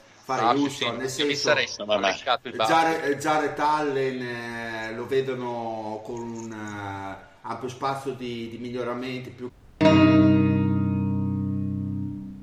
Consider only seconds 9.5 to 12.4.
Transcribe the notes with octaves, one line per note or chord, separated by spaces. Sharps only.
G2 C3 D#3 D#4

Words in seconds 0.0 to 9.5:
fare Ah, Houston, sì, nel sì, mi senso sarei il basso. Jared, Jared Allen eh, lo vedono con un eh, ampio spazio di, di miglioramenti più